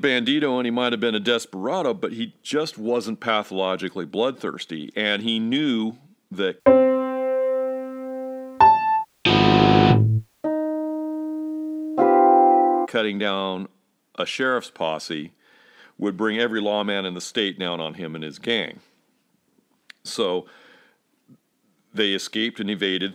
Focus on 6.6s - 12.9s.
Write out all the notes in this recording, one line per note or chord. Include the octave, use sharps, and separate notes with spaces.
C4
A5
G#1 F3 B3
A2
D#4
C4 F4 G4 B4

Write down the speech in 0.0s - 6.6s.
bandito and he might have been a desperado, but he just wasn't pathologically bloodthirsty. And he knew that